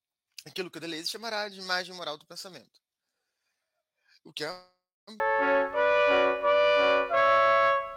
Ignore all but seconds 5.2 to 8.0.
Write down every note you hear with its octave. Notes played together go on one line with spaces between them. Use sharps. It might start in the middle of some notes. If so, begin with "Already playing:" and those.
Already playing: A4 C#5
C#4 F#4
B4 D5
C#4 F#4
B4 D5
C#4 F#4
C#5 E5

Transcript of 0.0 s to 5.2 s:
Aquilo que Deleuze chamará de imagem moral do pensamento. O que é,